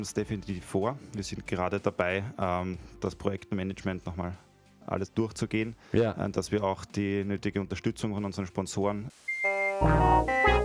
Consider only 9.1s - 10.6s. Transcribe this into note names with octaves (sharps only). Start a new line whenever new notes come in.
C7
G3
A#1 D#3 A#5
F#4
C4 B6
B1 G#4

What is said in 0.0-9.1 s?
es definitiv vor. Wir sind gerade dabei, ähm, das Projektmanagement nochmal alles durchzugehen, ja. Äh, dass wir auch die nötige Unterstützung von unseren Sponsoren